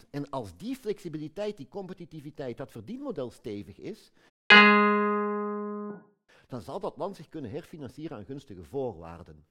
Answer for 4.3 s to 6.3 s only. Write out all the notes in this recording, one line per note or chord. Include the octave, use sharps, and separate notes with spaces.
G#3 G#4